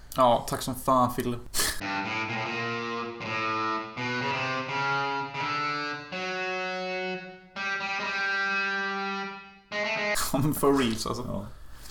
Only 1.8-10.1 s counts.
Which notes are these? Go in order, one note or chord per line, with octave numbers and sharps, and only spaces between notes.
G2
A2
A#2
A2
A#2
A#2
A2
B2
C#3
C3
C#3
C#3
D3
F#3
G3
G3
G#3
G3
G#3
A3
G#3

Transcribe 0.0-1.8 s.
Ja, tack som fan Fille.